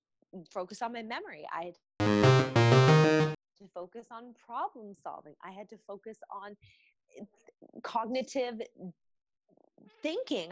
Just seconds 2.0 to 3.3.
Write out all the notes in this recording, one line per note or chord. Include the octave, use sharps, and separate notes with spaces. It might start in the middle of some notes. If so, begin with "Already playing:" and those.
Already playing: G#2
C3
A#2
C3
D#3